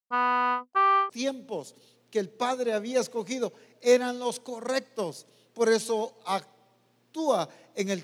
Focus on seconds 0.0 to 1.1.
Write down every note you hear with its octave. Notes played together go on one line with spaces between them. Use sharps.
B3
G4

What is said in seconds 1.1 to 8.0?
tiempos, que el Padre había escogido eran los correctos. Por eso actúa en el